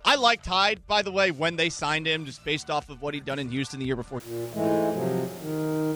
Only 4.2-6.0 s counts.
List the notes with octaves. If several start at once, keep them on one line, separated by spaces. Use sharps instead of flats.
A#2
G#2 E3 G#3 A3
C3 F3 F#3
D#3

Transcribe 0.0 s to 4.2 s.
I liked Hyde, by the way, when they signed him, just based off of what he'd done in Houston the year before.